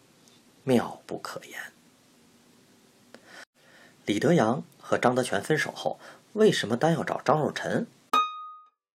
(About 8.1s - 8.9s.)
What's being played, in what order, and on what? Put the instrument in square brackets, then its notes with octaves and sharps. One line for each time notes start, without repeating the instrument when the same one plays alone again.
[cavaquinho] D#6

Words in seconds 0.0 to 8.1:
妙不可言。李德阳和张德全分手后，为什么单要找张若尘